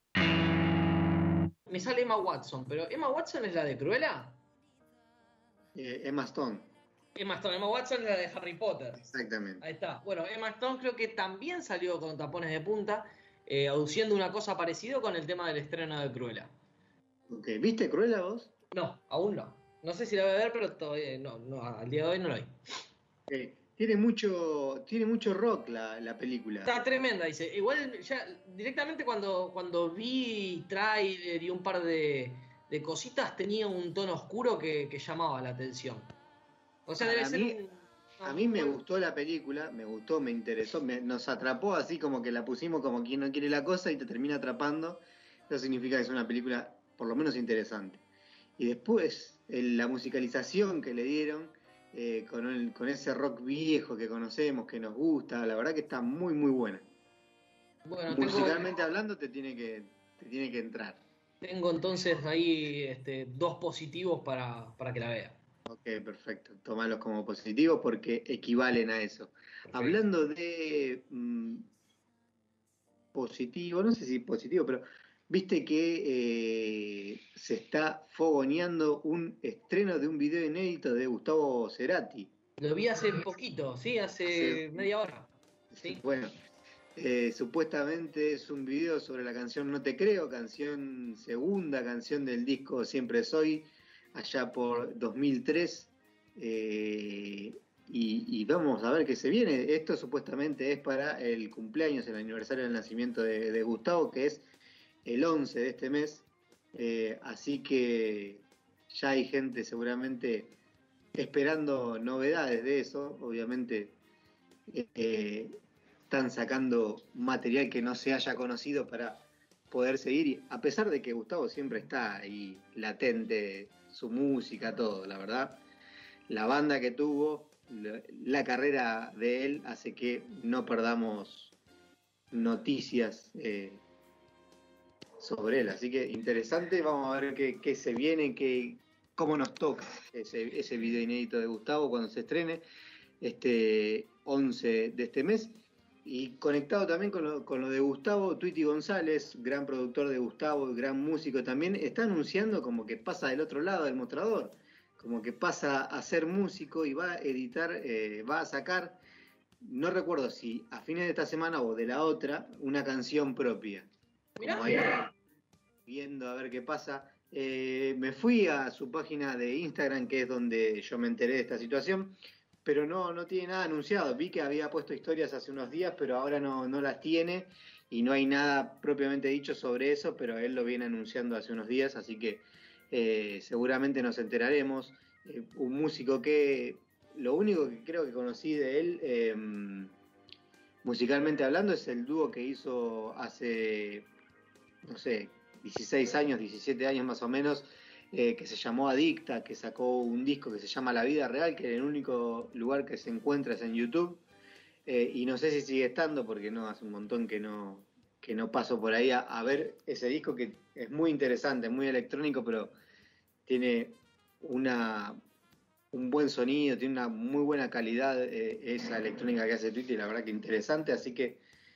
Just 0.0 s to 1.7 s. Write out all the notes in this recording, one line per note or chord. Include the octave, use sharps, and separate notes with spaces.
F#2 E3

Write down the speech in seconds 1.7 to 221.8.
me sale Emma Watson, pero Emma Watson es la de Cruella. Eh, Emma Stone, Emma Stone, Emma Watson es la de Harry Potter. exactamente. Ahí está. Bueno, Emma Stone creo que también salió con tapones de punta, eh, aduciendo una cosa parecida con el tema del estreno de Cruella. Ok, ¿Viste Cruella vos? No, aún no. No sé si la voy a ver, pero todavía no, no, al día de hoy no la vi. Tiene mucho, tiene mucho rock la, la película. Está tremenda, dice. Igual ya directamente cuando, cuando vi trailer y un par de, de cositas tenía un tono oscuro que, que llamaba la atención. O sea, debe ser. A mí me gustó la película, me gustó, me interesó, me- nos atrapó así como que la pusimos como quien no quiere la cosa y te termina atrapando. Eso significa que es una película por lo menos interesante. Y después el- la musicalización que le dieron eh, con, el- con ese rock viejo que conocemos, que nos gusta, la verdad que está muy muy buena. Bueno, tengo- Musicalmente hablando te tiene que te tiene que entrar. Tengo entonces ahí este, dos positivos para, para que la vea. Ok, perfecto. Tómalos como positivos porque equivalen a eso. Hablando de mm, positivo, no sé si positivo, pero viste que eh, se está fogoneando un estreno de un video inédito de Gustavo Cerati. Lo vi hace poquito, sí, hace media hora. Sí. Bueno, eh, supuestamente es un video sobre la canción No Te Creo, canción segunda, canción del disco Siempre Soy, allá por 2003. eh, y, y vamos a ver qué se viene. Esto supuestamente es para el cumpleaños, el aniversario del nacimiento de, de Gustavo, que es el 11 de este mes. Eh, así que ya hay gente seguramente esperando novedades de eso. Obviamente eh, están sacando material que no se haya conocido para poder seguir. Y a pesar de que Gustavo siempre está ahí latente, su música, todo, la verdad. La banda que tuvo, la, la carrera de él hace que no perdamos noticias eh, sobre él. Así que interesante, vamos a ver qué, se viene, qué, cómo nos toca ese, video inédito de Gustavo cuando se estrene, este 11 de este mes. Y conectado también con lo, con lo de Gustavo, Twitty González, gran productor de Gustavo, gran músico también, está anunciando como que pasa del otro lado del mostrador, como que pasa a ser músico y va a editar, eh, va a sacar, no recuerdo si a fines de esta semana o de la otra, una canción propia. Viendo a ver qué pasa. Eh, me fui a su página de Instagram, que es donde yo me enteré de esta situación, pero no, no tiene nada anunciado. Vi que había puesto historias hace unos días, pero ahora no, no las tiene y no hay nada propiamente dicho sobre eso, pero él lo viene anunciando hace unos días, así que eh, seguramente nos enteraremos. Eh, un músico que lo único que creo que conocí de él, musicalmente hablando, es el dúo que hizo hace, no sé, 16 años, 17 años más o menos, eh, que se llamó Adicta, que sacó un disco que se llama La Vida Real, que el único lugar que se encuentra es en YouTube. Eh, y no sé si sigue estando, porque no, hace un montón que no, que no paso por ahí a, ver ese disco que es muy interesante, muy electrónico, pero tiene una un buen sonido, tiene una muy buena calidad eh, esa electrónica que hace Twitty, la verdad que interesante, así que